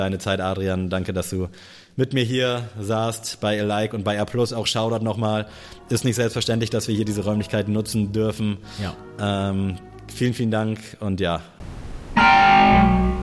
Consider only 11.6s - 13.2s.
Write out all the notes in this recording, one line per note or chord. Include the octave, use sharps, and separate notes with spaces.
G#3 G5 A#5 C6 F6
B1 F#3